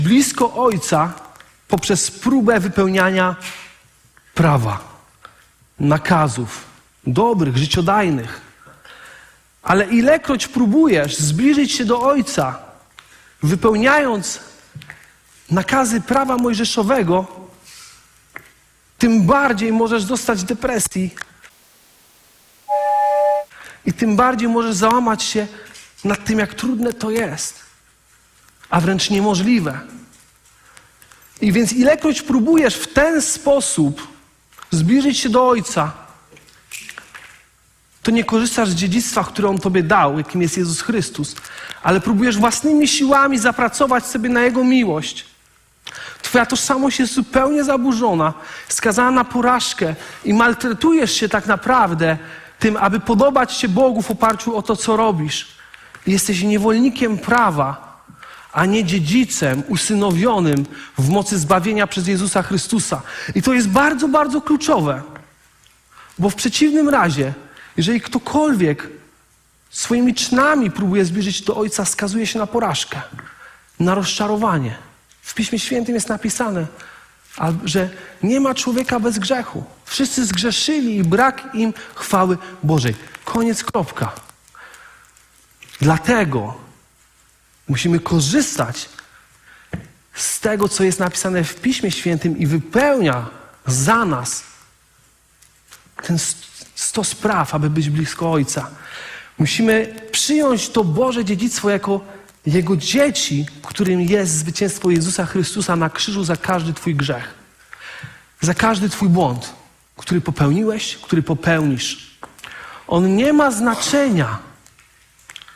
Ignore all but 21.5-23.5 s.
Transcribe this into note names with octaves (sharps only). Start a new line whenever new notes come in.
D5 G#5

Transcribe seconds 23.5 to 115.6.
i tym bardziej możesz załamać się nad tym, jak trudne to jest, a wręcz niemożliwe. I więc ilekroć próbujesz w ten sposób zbliżyć się do Ojca, to nie korzystasz z dziedzictwa, które On Tobie dał, jakim jest Jezus Chrystus, ale próbujesz własnymi siłami zapracować sobie na Jego miłość. Twoja tożsamość jest zupełnie zaburzona, skazana na porażkę i maltretujesz się tak naprawdę tym, aby podobać się Bogu w oparciu o to, co robisz. Jesteś niewolnikiem prawa, a nie dziedzicem usynowionym w mocy zbawienia przez Jezusa Chrystusa. I to jest bardzo, bardzo kluczowe, bo w przeciwnym razie, jeżeli ktokolwiek swoimi czynami próbuje zbliżyć do Ojca, skazuje się na porażkę, na rozczarowanie. W Piśmie Świętym jest napisane, że nie ma człowieka bez grzechu. Wszyscy zgrzeszyli i brak im chwały Bożej. Koniec, kropka. Dlatego musimy korzystać z tego, co jest napisane w Piśmie Świętym i wypełnia za nas ten stos praw, aby być blisko Ojca. Musimy przyjąć to Boże dziedzictwo jako Jego dzieci, którym jest zwycięstwo Jezusa Chrystusa na krzyżu za każdy Twój grzech, za każdy Twój błąd, który popełniłeś, który popełnisz. On nie ma znaczenia,